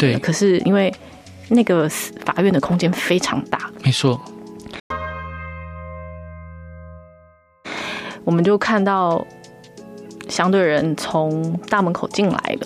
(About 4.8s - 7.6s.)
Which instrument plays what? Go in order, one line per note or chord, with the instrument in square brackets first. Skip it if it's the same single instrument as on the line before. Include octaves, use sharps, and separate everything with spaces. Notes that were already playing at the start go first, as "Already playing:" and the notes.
[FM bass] E2 [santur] C5 D#5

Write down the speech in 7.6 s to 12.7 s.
我们就看到相对人从大门口进来了。